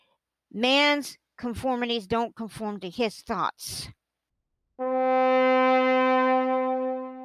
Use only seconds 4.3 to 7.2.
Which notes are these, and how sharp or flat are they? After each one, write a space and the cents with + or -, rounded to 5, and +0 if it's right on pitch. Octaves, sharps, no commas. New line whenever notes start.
C4 -25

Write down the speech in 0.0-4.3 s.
man's conformities don't conform to his thoughts.